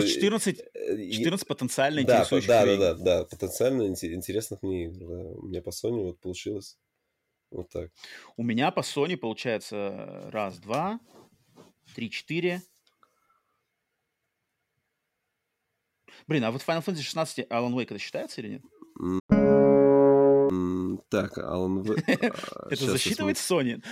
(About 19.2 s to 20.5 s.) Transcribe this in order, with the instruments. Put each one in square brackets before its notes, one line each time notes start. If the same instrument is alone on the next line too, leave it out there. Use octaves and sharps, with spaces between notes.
[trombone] C#3 [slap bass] G#3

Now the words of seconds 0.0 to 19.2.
14, 14 потенциально да, интересующих да, да, да, да, потенциально интересных мне игр. Да. У меня по Sony вот получилось вот так. У меня по Sony получается раз, два, три, четыре. Блин, а вот Final Fantasy 16 Alan Wake это считается или нет?